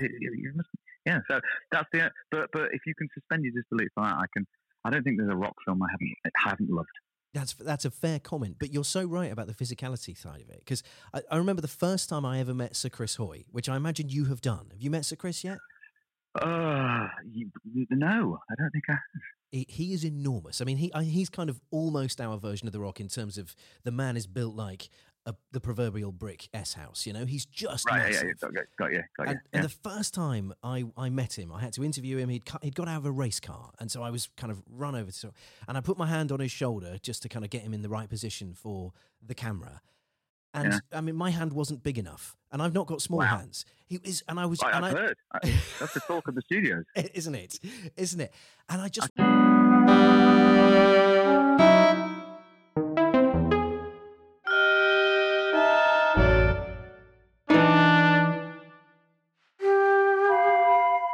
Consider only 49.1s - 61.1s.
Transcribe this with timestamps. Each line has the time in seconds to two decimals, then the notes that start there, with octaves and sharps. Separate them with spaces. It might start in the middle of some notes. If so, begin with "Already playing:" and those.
49.19 F#3 G#3 B3 D4
49.88 G3
51.25 C#4
51.59 F#3 D#4 E4
52.77 D#3
52.97 E4
53.14 C4
53.34 E2
53.51 G#4
54.47 G4 D#5 F6 F#6
55.53 D#4 E5 A5
56.17 A1 F#2 F#3 A4 D5
57.50 E3 D4 D#4
59.61 G4
60.28 F5 B5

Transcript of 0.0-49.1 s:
You- you- must- yeah, so that's the. But but if you can suspend your disbelief, I, I can. I don't think there's a rock film I haven't haven't loved. That's that's a fair comment, but you're so right about the physicality side of it. Because I, I remember the first time I ever met Sir Chris Hoy, which I imagine you have done. Have you met Sir Chris yet? Uh, you, no, I don't think I. He, he is enormous. I mean, he I, he's kind of almost our version of The Rock in terms of the man is built like a, the proverbial brick S house. You know, he's just Right, massive. yeah, got, got, got you, got you. And, yeah. and the first time I, I met him, I had to interview him. He'd he'd got out of a race car. And so I was kind of run over to And I put my hand on his shoulder just to kind of get him in the right position for the camera. And Yeah. I mean, my hand wasn't big enough. And I've not got small Wow. hands. He is, and I was, Right, and I've I, heard. I, that's the talk of the studios. isn't it? Isn't it? And I just.